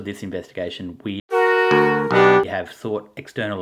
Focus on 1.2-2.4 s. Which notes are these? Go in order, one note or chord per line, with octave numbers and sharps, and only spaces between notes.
F#4 A#4
D2
B1 B3 D4 G4 D#5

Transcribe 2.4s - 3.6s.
have sought external